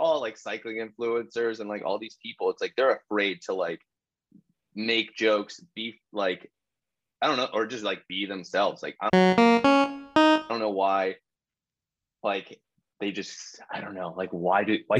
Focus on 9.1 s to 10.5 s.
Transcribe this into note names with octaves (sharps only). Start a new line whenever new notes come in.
F#3
A#3
C#4
D#4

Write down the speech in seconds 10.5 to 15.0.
don't know why, like they just I don't know, like why do like,